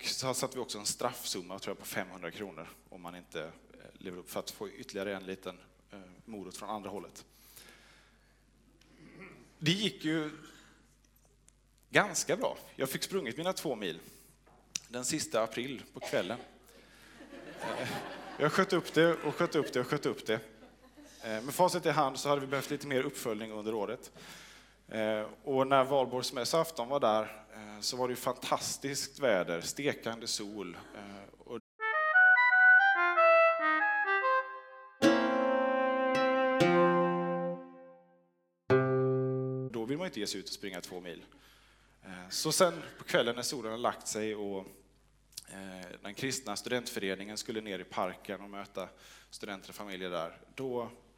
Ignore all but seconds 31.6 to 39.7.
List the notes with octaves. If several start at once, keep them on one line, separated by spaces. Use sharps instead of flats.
A4
D#5
F#5
B5
F#5
G5
F4
E5
D#4
G#5
G4
C5
A#3 C4 C#4 E4
E5
F3
C3